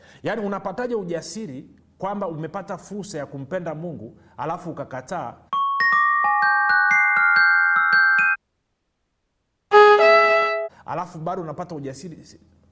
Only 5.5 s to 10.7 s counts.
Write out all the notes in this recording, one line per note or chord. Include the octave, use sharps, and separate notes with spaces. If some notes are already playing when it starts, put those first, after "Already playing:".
C#6
A#6
D6
G#5
G6
F#6
C7
F6
G6
E6
G6
D#7
G#4
E5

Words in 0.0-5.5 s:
Yaani unapataje ujasiri kwamba umepata fursa ya kumpenda mungu alafu ukakataa